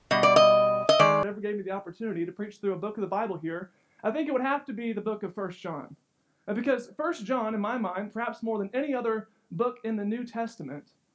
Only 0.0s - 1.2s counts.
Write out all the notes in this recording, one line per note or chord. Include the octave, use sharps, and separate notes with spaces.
B2 G3 D#5
D5
D#5
D#5
D#3 G#3 D5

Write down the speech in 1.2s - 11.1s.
ever gave me the opportunity to preach through a book of the Bible here, I think it would have to be the book of First John. Uh, because First John, in my mind, perhaps more than any other book in the New Testament,